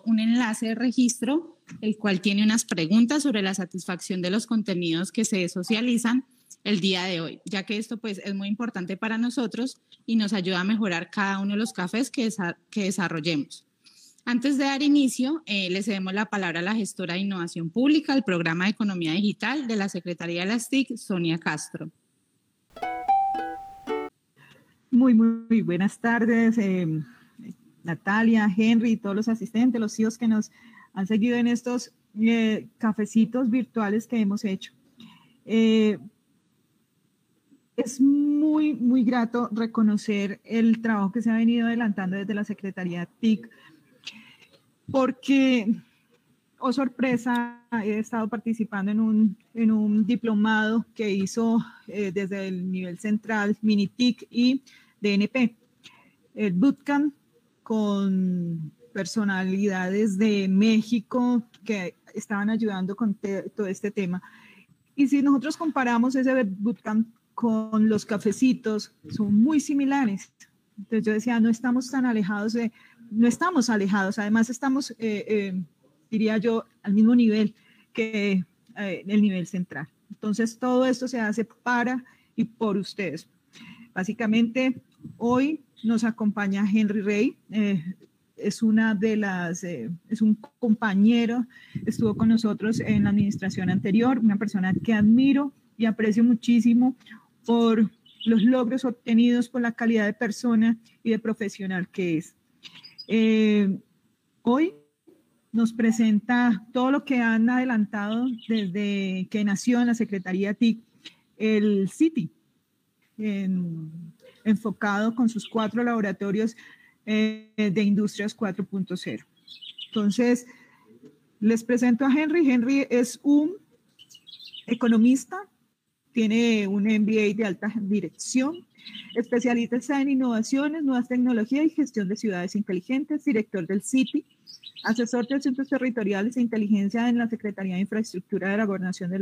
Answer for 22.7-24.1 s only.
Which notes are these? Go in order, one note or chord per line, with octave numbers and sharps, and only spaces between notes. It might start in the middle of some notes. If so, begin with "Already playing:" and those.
E5
E4 B4 F#5
G5
E4 B4
D4 F#4 A4